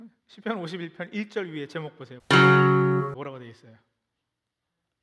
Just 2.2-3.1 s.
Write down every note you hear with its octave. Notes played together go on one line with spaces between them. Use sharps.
C#3 F#3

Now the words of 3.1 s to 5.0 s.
뭐라고 되어 있어요?